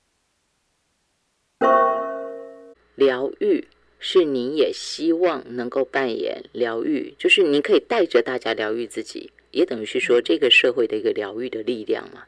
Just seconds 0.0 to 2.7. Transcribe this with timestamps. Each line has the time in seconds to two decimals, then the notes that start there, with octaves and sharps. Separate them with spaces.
1.61 C#4 A#4 C5 E5 C#6